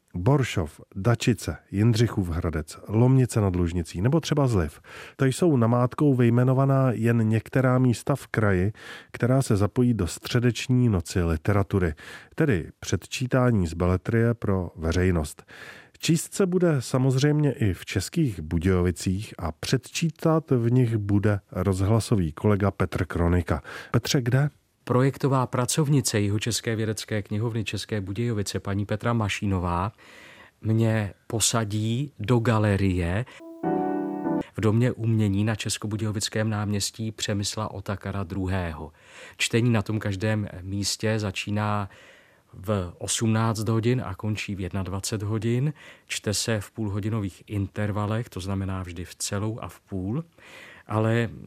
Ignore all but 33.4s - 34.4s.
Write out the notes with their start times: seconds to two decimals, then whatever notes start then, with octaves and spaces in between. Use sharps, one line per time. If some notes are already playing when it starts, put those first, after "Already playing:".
Already playing: E4
33.63 E3 G3 D4 F#4
34.24 E3 G3 B3 D4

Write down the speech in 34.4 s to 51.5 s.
v Domě umění na Českobudějovickém náměstí Přemysla Otakara II. Čtení na tom každém místě začíná v 18 hodin a končí v 21 hodin. Čte se v půlhodinových intervalech, to znamená vždy v celou a v půl. Ale